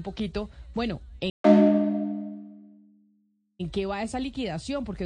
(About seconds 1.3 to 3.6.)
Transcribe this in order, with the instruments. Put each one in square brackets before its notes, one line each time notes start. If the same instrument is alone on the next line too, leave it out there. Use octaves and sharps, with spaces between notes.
[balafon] G#3 D4 F#4 D#5 F5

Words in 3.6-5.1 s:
qué va esa liquidación? Porque